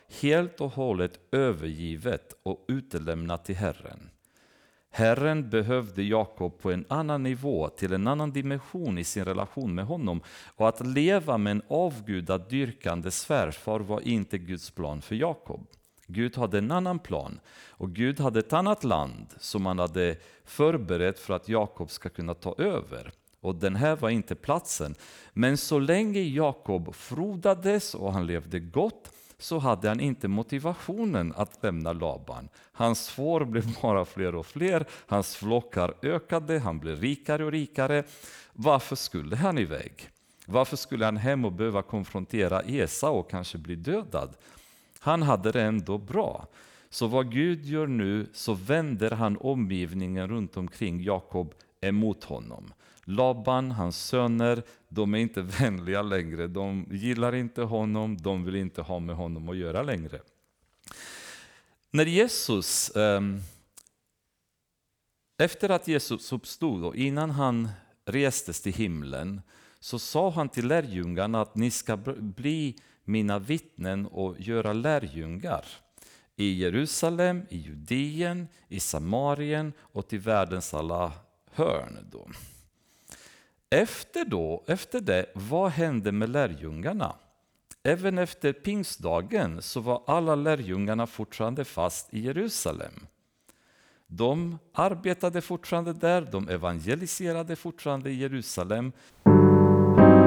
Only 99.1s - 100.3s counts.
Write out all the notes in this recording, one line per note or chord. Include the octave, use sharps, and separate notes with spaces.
G2 D3 F#3
G2 F#3 C4 D#4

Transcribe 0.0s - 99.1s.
helt och hållet övergivet och utelämnat till Herren. Herren behövde Jakob på en annan nivå, till en annan dimension i sin relation med honom. Och att leva med en avgudadyrkande svärfar var inte Guds plan för Jakob. Gud hade en annan plan och Gud hade ett annat land som han hade förberett för att Jakob ska kunna ta över. och den här var inte platsen. Men så länge Jakob frodades och han levde gott så hade han inte motivationen att lämna Laban. Hans får blev bara fler och fler, hans flockar ökade, han blev rikare och rikare. Varför skulle han iväg? Varför skulle han hem och behöva konfrontera Esa och kanske bli dödad? Han hade det ändå bra. Så vad Gud gör nu så vänder han omgivningen runt omkring Jakob emot honom. Laban, hans söner, de är inte vänliga längre. De gillar inte honom, de vill inte ha med honom att göra längre. När Jesus, ehm, efter att Jesus uppstod och innan han restes till himlen, så sa han till lärjungarna att ni ska bli mina vittnen och göra lärjungar i Jerusalem, i Judeen, i Samarien och till världens alla hörn. Då. Efter, då, efter det, vad hände med lärjungarna? Även efter pingstdagen så var alla lärjungarna fortfarande fast i Jerusalem. De arbetade fortfarande där, de evangeliserade fortfarande i Jerusalem